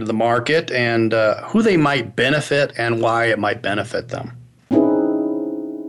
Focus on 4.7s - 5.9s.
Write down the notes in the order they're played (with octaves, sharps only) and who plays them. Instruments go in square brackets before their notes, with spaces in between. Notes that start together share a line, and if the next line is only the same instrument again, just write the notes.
[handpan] C4 C#4 D#4 E4 G#4 B4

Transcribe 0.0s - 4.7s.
to the market and uh, who they might benefit and why it might benefit them.